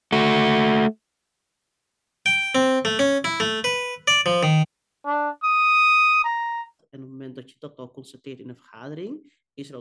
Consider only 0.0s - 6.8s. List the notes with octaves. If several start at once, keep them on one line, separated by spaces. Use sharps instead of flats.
A3 F#4
G5
C4
A3
C#4
E4
A3
B4
D5
F3
D#3
D4
D#6
A#5